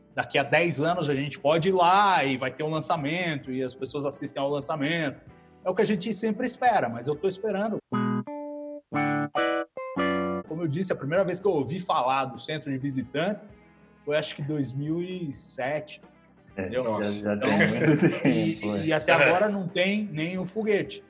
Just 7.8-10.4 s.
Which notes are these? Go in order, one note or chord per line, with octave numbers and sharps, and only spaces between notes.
B2 G#3
D4
A2 D3 D4 F#5 G5
E4 B4 D5 D#5 F#5
C5
F#2 C#4 F4 B4 D5